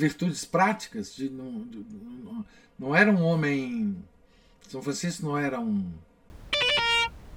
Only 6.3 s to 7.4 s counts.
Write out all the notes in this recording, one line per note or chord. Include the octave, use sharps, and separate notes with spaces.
D5
B4
D5
A#4